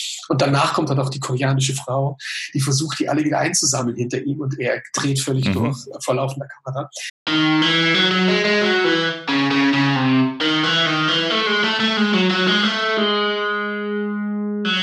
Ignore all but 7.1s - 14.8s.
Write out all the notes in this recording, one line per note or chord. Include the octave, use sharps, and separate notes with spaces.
D#3
E3
F#3
F#3
G#3
G#3
F#3
E3
C#3
C#3
C#3
C3
D#3
E3
D#3
E3
A3
G#3
A3
A3
G#3
F#3
F#3
G#3
A3
G#3
F#3